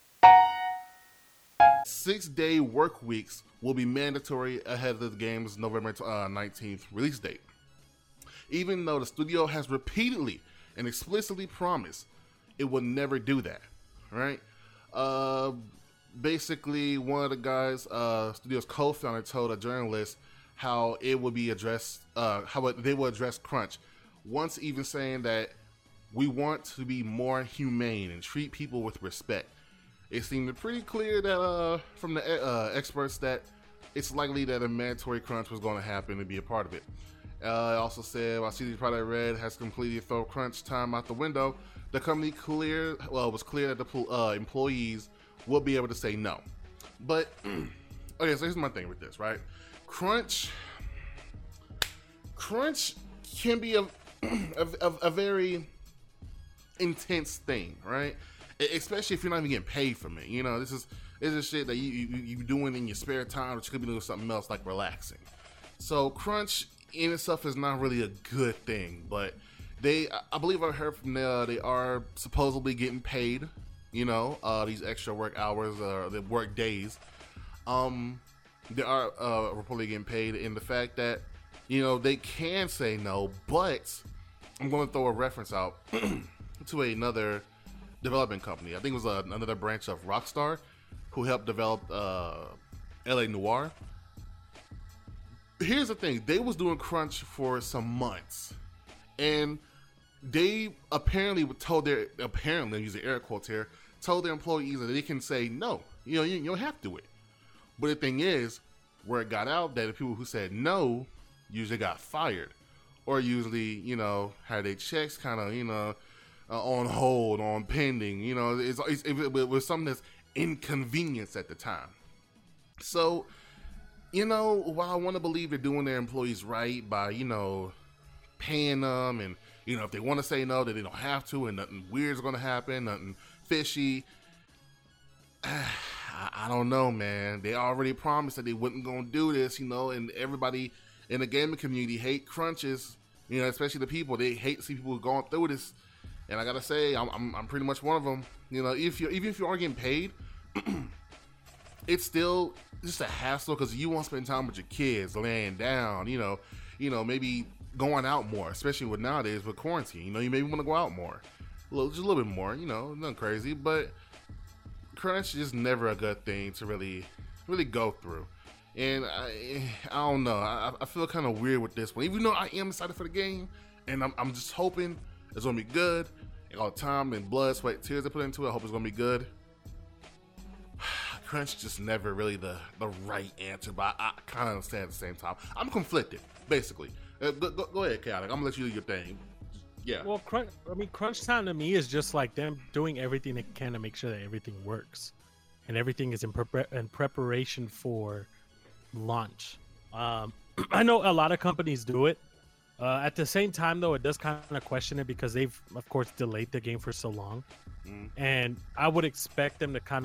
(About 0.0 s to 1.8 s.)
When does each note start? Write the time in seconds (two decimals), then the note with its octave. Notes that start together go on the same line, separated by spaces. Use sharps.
0.23 F#5 A#5
1.60 F5 G#5